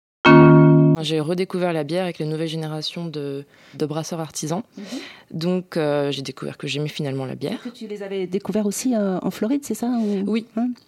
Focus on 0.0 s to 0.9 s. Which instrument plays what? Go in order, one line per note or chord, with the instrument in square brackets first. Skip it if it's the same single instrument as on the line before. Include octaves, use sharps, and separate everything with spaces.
[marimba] D#3 A#3 C#4 F4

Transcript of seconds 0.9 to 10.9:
J'ai redécouvert la bière avec la nouvelle génération de, de brasseurs artisans. Donc euh, j'ai découvert que j'aimais finalement la bière. Que tu les avais découverts aussi euh, en Floride, c'est ça ou- Oui, Hein